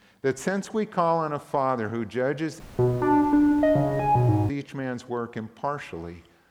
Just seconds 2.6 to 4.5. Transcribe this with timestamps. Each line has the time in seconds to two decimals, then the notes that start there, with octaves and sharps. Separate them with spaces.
2.79 B2
3.02 D4
3.33 D4
3.63 D#5
3.75 C#3
3.99 G#5
4.15 B2
4.28 G#2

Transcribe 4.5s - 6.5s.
each man's work impartially,